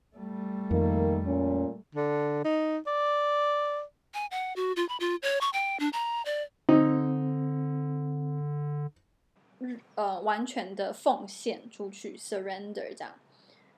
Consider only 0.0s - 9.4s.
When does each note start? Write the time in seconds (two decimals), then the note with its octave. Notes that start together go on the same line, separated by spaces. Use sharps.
0.16 G3 A3
0.71 F2 D#3 A#3
1.26 A#2 C#4
1.95 D3
2.45 D#4
2.87 D5
4.14 G#5
4.31 F#5
4.56 F#4
4.76 F4
4.89 B5
5.00 F4
5.23 C#5
5.41 C#6
5.53 G5
5.80 D4
5.93 A#5
6.25 D5
6.69 D3 C4 D#4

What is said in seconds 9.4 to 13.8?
呃完全的奉献出去，surrender 这样。